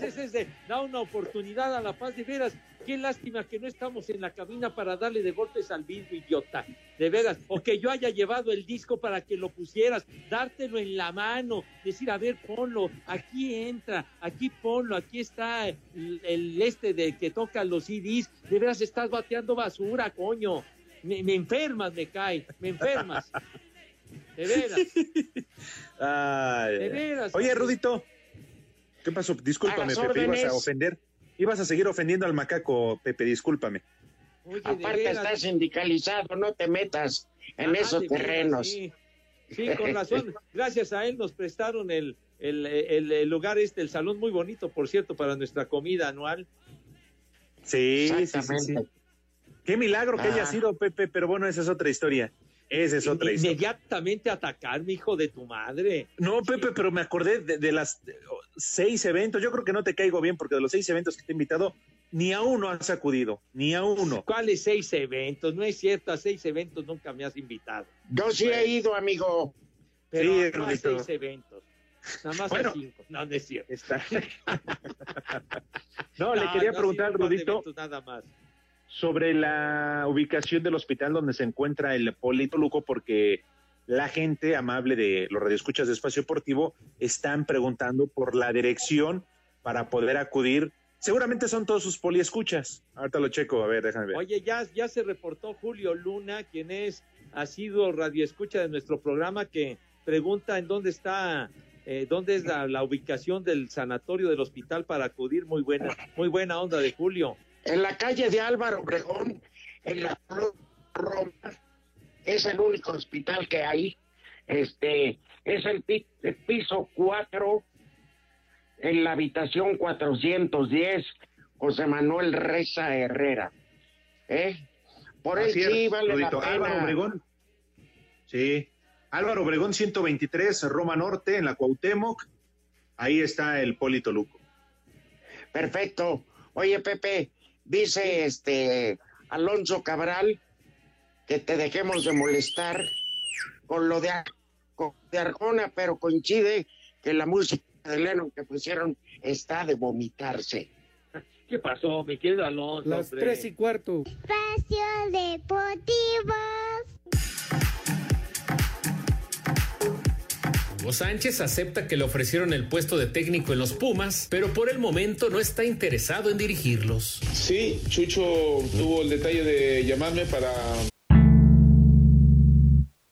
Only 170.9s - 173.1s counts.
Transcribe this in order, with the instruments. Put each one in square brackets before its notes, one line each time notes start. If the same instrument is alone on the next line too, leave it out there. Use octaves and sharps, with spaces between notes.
[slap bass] C#2 E3 A3